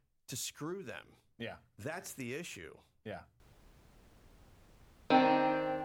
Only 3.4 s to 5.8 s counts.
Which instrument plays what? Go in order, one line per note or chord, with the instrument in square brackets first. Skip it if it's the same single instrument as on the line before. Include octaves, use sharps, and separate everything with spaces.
[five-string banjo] D#3 D4 [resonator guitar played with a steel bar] C4 [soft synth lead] G5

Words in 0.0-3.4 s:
to screw them. Yeah. That's the issue. Yeah.